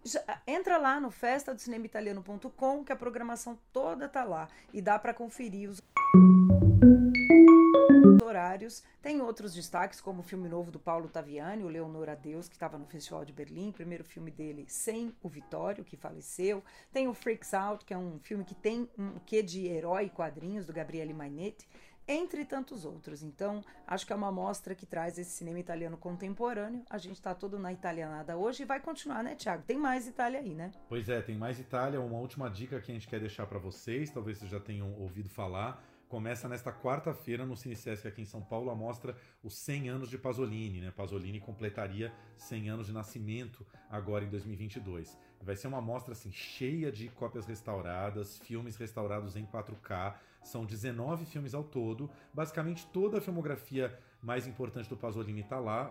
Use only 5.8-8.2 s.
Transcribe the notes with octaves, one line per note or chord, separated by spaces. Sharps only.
C#6
F#3
F#2
G#1
B3
C#7
E4
C#6
C#5
C#4
G3